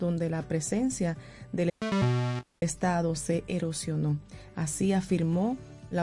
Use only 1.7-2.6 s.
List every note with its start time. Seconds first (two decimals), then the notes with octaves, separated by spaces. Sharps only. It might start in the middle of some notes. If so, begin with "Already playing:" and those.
1.82 A3
1.92 G3
2.02 B2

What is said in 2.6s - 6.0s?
Estado se erosionó. Así afirmó la